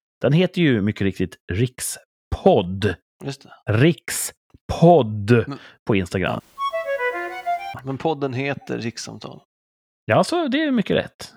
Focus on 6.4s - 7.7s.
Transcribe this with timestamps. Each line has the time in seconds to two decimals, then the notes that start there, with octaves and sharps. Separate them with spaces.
6.58 C#6
6.72 E5
6.85 C#5
6.97 B4
7.13 F4
7.29 F#5
7.46 F5
7.58 G5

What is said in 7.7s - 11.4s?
Ja, men podden heter Rikssamtal. Ja, så det är mycket rätt.